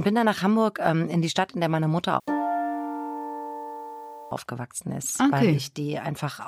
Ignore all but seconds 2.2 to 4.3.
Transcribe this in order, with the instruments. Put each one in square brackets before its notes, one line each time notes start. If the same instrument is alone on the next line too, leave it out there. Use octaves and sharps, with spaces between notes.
[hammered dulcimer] D4 A#4 F5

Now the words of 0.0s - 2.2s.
bin dann nach Hamburg ähm, in die Stadt, in der meine Mutter